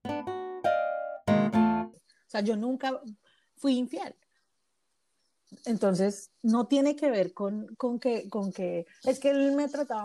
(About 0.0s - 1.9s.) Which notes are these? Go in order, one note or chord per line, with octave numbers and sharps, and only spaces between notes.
B3 D4
F#4
D5 D#5 F5 G5
B2 D3 D#3 G#3 A#3
E2 A3 F4 A5